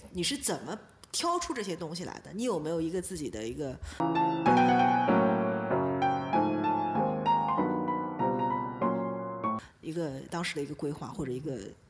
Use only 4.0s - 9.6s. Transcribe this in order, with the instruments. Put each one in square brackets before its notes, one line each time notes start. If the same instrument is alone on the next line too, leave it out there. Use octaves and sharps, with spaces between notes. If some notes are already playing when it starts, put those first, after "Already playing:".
Already playing: [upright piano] C#2 C#3 E3 A#5
A5
B2 F#3 B3 G#5
G5
F#5
G5
A2 F#3 A#3 C#4
F#2 C#3 F#3
G5
G#2 F3 A3 G#5
A5
D#2 D#3 G#3 C4 G#5
A#5
C6
G2 D#3 F#3 B3 B5
B5
C#2 B2 G3 C4 A#5
A#5
B5
A#2 F#3 A#3 C#4 C6
A2 C#6